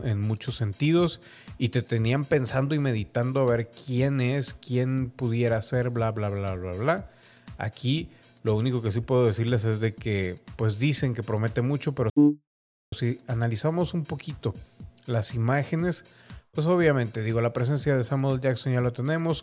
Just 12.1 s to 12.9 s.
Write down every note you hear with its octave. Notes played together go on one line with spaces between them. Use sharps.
D3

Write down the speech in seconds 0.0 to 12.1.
En muchos sentidos y te tenían pensando y meditando a ver quién es, quién pudiera ser, bla bla bla bla bla. Aquí lo único que sí puedo decirles es de que pues dicen que promete mucho, pero